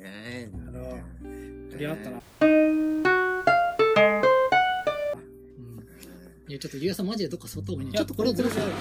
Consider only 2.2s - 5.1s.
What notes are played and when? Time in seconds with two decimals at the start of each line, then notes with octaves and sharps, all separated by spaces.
2.41 D#4
3.05 F#4
3.47 F5
3.79 A4
3.96 G#3
4.23 C5
4.52 F#5
4.87 D5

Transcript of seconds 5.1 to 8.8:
うん。いや、ちょっとゆうやさんマジでどっか座った方がいいちょっとこれをずらすこ